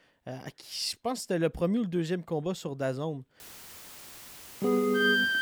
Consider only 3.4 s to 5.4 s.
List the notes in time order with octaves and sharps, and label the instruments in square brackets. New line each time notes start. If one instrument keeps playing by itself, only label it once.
[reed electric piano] G3 B3 [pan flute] G#4
[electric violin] G6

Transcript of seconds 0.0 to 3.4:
euh, qui, je pense que c'était le premier ou le deuxième combat sur Dazone.